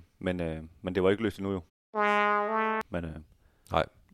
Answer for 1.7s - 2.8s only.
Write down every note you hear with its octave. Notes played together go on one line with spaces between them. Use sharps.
G#3
A3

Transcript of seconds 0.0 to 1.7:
men, øh, men det var ikke løst endnu jo.